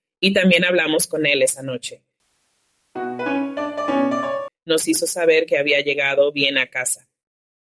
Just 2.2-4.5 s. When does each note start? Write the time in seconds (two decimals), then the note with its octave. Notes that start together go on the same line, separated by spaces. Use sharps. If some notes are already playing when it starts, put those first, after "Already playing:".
2.95 B2 F#4
3.19 B4
3.26 C#4 C#5
3.57 D4 D5
3.77 D5
3.88 B2 C#4 C#5
4.11 D5
4.23 C#5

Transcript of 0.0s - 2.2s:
Y también hablamos con él esa noche.